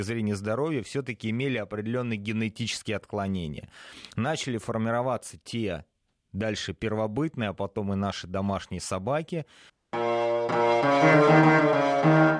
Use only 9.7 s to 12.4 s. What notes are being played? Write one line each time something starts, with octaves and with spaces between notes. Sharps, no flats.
A#2
B2
A#2
C#3
D#3
D3
D#2 D#3
D#2 D#3
D3
C#3
D#2 D#3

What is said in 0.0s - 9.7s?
зрения здоровья, все-таки имели определенные генетические отклонения. Начали формироваться те дальше первобытные, а потом и наши домашние собаки,